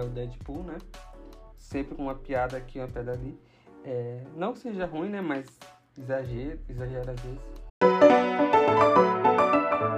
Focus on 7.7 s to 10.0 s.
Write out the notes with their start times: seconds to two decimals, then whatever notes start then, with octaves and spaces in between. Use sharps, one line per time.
7.81 F#3 B4
8.01 D4 D5
8.10 B3
8.39 D4
8.53 A4 A5
8.67 A2 A4 A5
8.77 B5
8.81 D5 D6
8.96 F#3 B4 B5
9.24 B3 A4 A5
9.38 D5 D6
9.53 D4 E5 E6
9.71 D5 D6
9.80 A2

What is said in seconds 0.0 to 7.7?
é o Deadpool, né? Sempre com uma piada aqui, uma piada ali. É, não que seja ruim, né? Mas exagero, exagera às vezes.